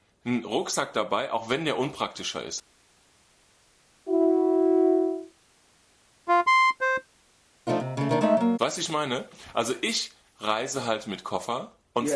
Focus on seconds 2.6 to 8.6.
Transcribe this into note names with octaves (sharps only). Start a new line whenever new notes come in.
E4 F#4
F4
C6
C5
F3 A3 D4 D#4 F4
C3
C#3 A3
D#2 D#3 D4
G#3 A3 D#4 D#5 E5
F#3 A#3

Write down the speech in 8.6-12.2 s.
Weißt du, ich meine? Also ich reise halt mit Koffer und Yes.